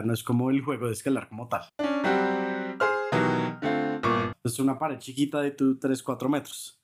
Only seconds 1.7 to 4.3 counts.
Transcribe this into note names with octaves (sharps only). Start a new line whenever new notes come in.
C#4 D4
F#3 G3 C4 F#4 G4
G#4 C5 F6
B2 D#3 E3 F#3 G4
D3 A3 C4 F4
G1 A#2 C#6 D6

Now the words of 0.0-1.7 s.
no es como el juego de escalar como tal.